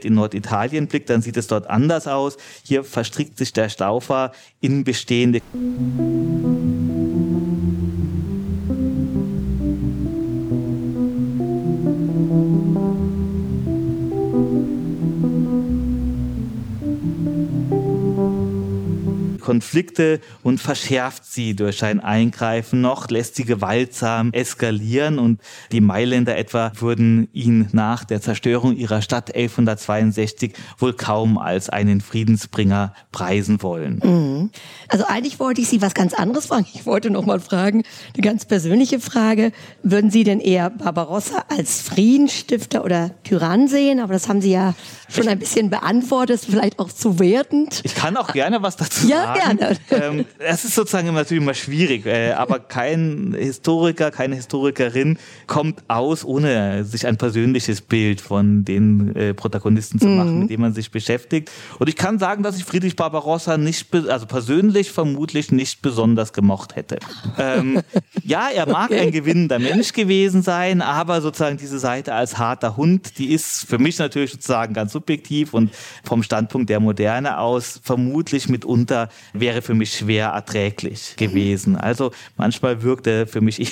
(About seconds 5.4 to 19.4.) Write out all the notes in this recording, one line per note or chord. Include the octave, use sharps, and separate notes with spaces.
B3
C3
E4
E3
B3
G2
E4
F3
F3
F2
F2
D3
G3
E2
C4
D3
G3
C2
D4
B2
E4
B2
B2
B3
B3
C3
F4
E3
D4
E3
E3
G3
G3
E2
E2
C3
E4
B2
G4
B3
D4
E3
E3
B3
B3
C2
C2
B2
A3
G2
D4
E3
D4
C3
G4
G3
G3
G2
G2
E3
G3